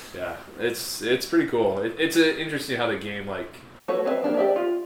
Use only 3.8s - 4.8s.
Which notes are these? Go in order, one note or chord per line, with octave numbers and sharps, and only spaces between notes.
A3 F#4 B4 C#5
C4 B4 D5 E5
A#3 D4 G4
G4 D5 E5
F4